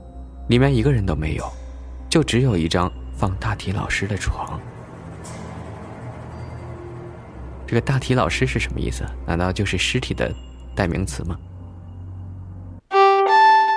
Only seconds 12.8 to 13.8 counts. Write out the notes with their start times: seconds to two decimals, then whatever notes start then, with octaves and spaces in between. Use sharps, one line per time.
12.92 G4
13.28 A5